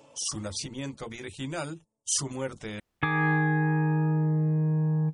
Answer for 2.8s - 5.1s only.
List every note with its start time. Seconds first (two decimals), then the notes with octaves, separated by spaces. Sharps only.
3.03 D#3 G#4 D6